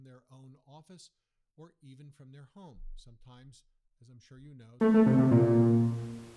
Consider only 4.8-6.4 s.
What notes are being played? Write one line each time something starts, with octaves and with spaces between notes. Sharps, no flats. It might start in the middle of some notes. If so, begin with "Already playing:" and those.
A3
A3
C3
C3
A#2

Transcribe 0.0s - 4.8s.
their own office or even from their home. Sometimes as I'm sure you know,